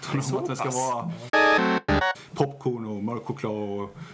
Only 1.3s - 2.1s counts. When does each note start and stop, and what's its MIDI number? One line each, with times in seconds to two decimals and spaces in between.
1.33 1.57 63
1.33 1.57 68
1.33 1.57 69
1.33 1.57 74
1.33 1.57 75
1.33 1.57 80
1.58 1.78 54
1.58 1.78 57
1.58 1.78 60
1.89 1.99 38
1.89 1.99 55
1.89 1.99 56
1.89 1.99 62
2.01 2.11 73
2.01 2.11 78
2.01 2.11 82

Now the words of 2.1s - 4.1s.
popcorn och mörk choklad och